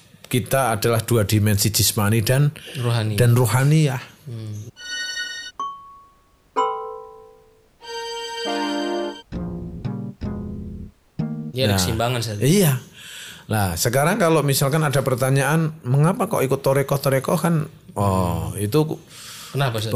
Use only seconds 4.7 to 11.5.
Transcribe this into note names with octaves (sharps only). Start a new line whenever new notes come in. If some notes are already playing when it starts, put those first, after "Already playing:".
F#6 A#6
C#6
A4 B4 G5 B5 C6 E6
A#4 G6
G#3 D4 F4
D1 A#1 E2 F3
A#2 C#3 G3
D1 F2 B2 G#3
D#3 A3 A#3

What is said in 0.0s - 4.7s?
kita adalah dua dimensi jismani dan Rohani. dan ruhaniyah. Hmm.